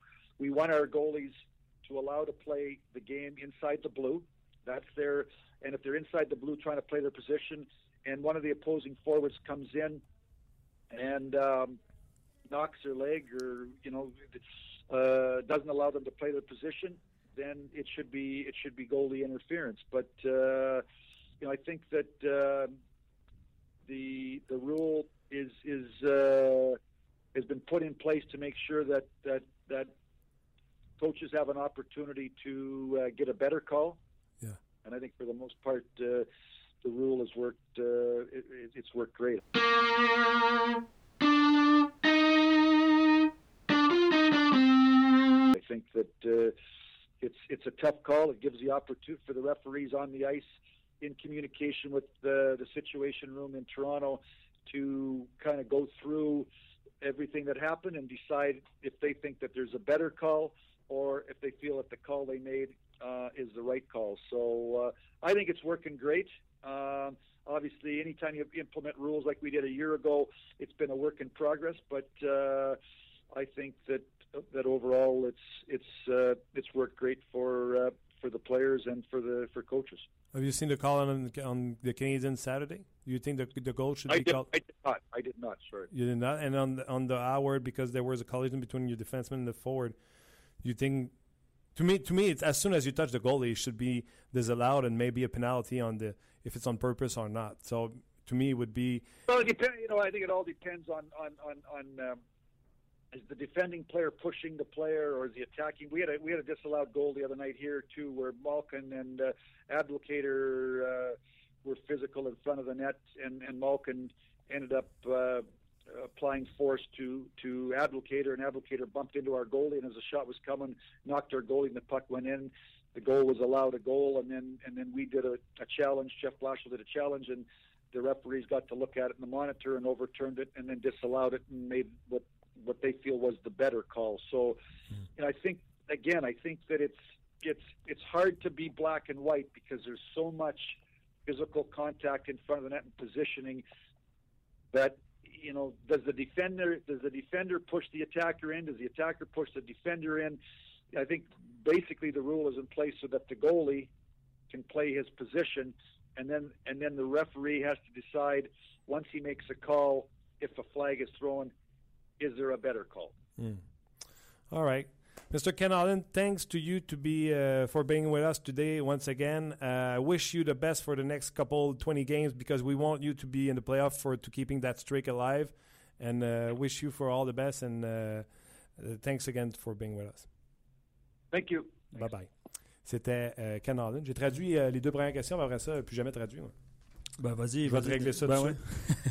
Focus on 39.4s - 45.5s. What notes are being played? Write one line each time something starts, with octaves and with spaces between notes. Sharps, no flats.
A#3
D4
D#4
D4
F4
D#4
D4
C4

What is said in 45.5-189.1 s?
I think that uh, it's it's a tough call. It gives the opportunity for the referees on the ice in communication with the the situation room in Toronto to kind of go through everything that happened and decide if they think that there's a better call or if they feel that the call they made uh, is the right call. So uh, I think it's working great. Um, obviously, anytime you implement rules like we did a year ago, it's been a work in progress. But uh, I think that that overall, it's it's uh, it's worked great for uh, for the players and for the for coaches. Have you seen the call on on the Canadiens Saturday? Do you think the the goal should I be did, called? I did not. I did not. Sorry. You did not. And on the, on the hour because there was a collision between your defenseman and the forward. You think? To me, to me, it's as soon as you touch the goalie, it should be disallowed and maybe a penalty on the if it's on purpose or not. So to me, it would be Well, it depends. You know, I think it all depends on on on on. Um, is the defending player pushing the player, or is he attacking? We had a we had a disallowed goal the other night here too, where Malkin and uh, Advocator uh, were physical in front of the net, and and Malkin ended up uh, applying force to to Advocator, and Advocator bumped into our goalie, and as the shot was coming, knocked our goalie, and the puck went in. The goal was allowed a goal, and then and then we did a, a challenge. Jeff Blashill did a challenge, and the referees got to look at it in the monitor and overturned it, and then disallowed it and made what what they feel was the better call. So, hmm. and I think again, I think that it's it's it's hard to be black and white because there's so much physical contact in front of the net and positioning that you know does the defender does the defender push the attacker in? Does the attacker push the defender in? I think basically the rule is in place so that the goalie can play his position and then and then the referee has to decide once he makes a call if a flag is thrown is there a better call? All right. Mr. Ken Allen, thanks to you to be uh, for being with us today once again. Uh, I wish you the best for the next couple 20 games because we want you to be in the playoff for to keeping that streak alive and uh, wish you for all the best and uh, uh, thanks again for being with us. thank you Bye bye. C'était euh, Ken Allen. J'ai traduit euh, les deux premières questions, mais après ça, plus jamais traduit. moi. Ben, vas-y. Je vais vas-y. te régler ça Ben, ouais.